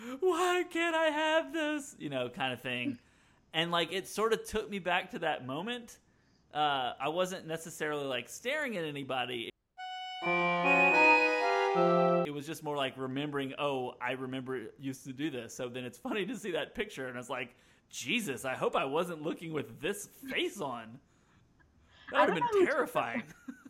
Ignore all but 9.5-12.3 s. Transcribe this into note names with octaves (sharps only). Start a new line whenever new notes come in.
F#5
F3 D7
C#4 F#4 D#7
D#4 B4 G#5 A#5
G4 F5
F3 E5 E6